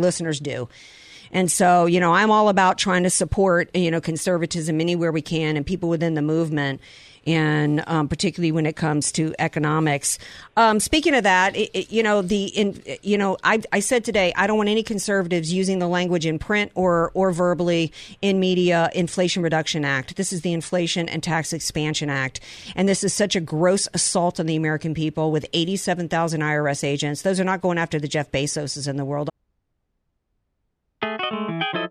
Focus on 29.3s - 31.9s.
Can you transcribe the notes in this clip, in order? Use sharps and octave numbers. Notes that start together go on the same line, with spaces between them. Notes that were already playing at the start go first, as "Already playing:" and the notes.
A3 G#4
F#4 D#5
G#3 A3
E3
G#4 G5
F3 F#3 E4 A4 D#5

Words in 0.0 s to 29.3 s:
listeners do. And so, you know, I'm all about trying to support, you know, conservatism anywhere we can and people within the movement. And um, particularly when it comes to economics. Um, speaking of that, it, it, you know the in, you know I, I said today I don't want any conservatives using the language in print or or verbally in media Inflation Reduction Act. This is the Inflation and Tax Expansion Act, and this is such a gross assault on the American people with 87,000 IRS agents. Those are not going after the Jeff Bezoses in the world,